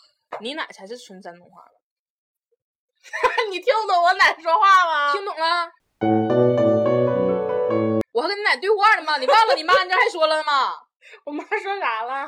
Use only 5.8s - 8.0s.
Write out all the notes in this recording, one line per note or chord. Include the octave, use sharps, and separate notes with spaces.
A2 F#5
B2 D5
A2 D5
B2 C#5
B4
F#2
A4
B4
A2 C#5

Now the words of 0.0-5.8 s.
你奶才是纯山东话了，你听懂我奶说话吗？听懂了？